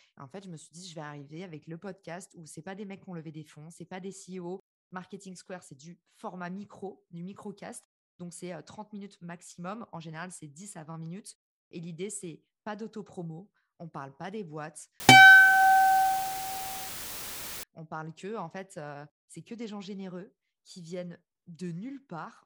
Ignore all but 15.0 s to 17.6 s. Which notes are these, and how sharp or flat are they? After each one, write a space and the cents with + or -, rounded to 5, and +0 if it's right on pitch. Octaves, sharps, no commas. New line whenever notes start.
G5 -40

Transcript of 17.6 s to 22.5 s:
On parle que, en fait, c'est que des gens généreux qui viennent de nulle part.